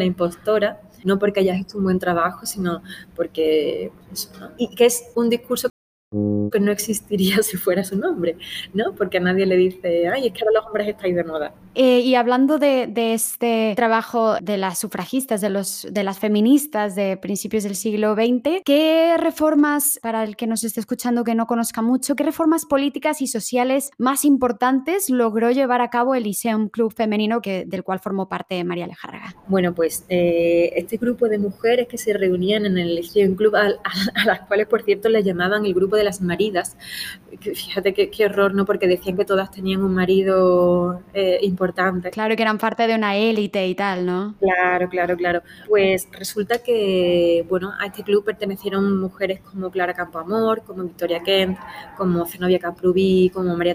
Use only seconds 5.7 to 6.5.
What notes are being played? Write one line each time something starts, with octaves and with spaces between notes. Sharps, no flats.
G#2